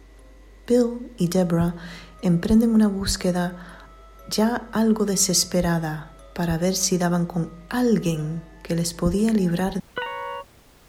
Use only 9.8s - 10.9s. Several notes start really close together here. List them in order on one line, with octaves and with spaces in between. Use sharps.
B4 A#5 C#5